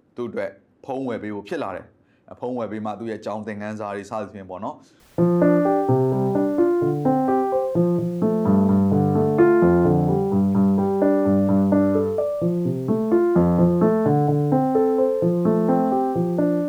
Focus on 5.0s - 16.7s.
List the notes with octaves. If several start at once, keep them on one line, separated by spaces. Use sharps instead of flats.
F3
D4
G4
C3
G3
D4
F4
D3
C4
G4
C5
F3
F3
A3
G2
G2
D3
A3
F4
F2
D3
G3
G2
G2
G3
D4
G2
G2
D4
A4
D5
F3
C3
A3
F4
F2
F3
A3
D3
D3
C4
A4
C5
F3
A3
C4
G4
F3
D4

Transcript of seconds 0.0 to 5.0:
သူ့အတွက်ဖုံးဝယ်ပေးဖို့ဖြစ်လာတယ်ဖုံးဝယ်ပေးမှသူ့ရဲ့ကြောင်းသင်ခန်းစာတွေစသဖြင့်ပေါ့နော်